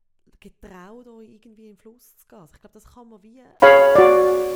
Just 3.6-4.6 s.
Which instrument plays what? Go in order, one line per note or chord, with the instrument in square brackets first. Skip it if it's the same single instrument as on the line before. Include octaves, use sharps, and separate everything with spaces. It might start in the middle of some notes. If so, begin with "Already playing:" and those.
[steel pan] G#4 C#5 F5 B5
F#4 D5